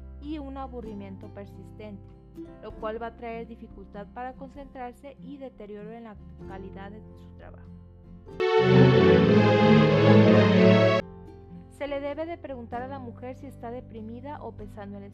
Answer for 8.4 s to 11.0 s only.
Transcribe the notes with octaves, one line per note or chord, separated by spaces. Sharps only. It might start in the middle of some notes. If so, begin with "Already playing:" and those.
Already playing: F#4 A4
E2 C3 F#3
F#2 E3 A3
A2 G#3 G#4 C5
D#2 D#3 A3
A2 E3 G#3 A4 C#5
G#2 F#3 A3 C5 D#5
A2 F#3 A3 C#5 E5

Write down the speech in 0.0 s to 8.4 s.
y un aburrimiento persistente lo cual va a traer dificultad para concentrarse y deterioro en la calidad de su trabajo.